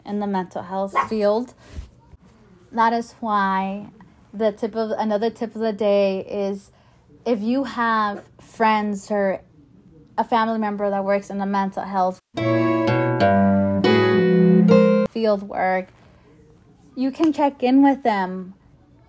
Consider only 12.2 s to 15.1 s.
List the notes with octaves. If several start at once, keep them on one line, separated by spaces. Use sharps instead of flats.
A#2 E4 C#5
B2
G2 G3
A2 F#4 G#4 B4
F3 G#3
A#4 C5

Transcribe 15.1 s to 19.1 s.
field work, you can check in with them.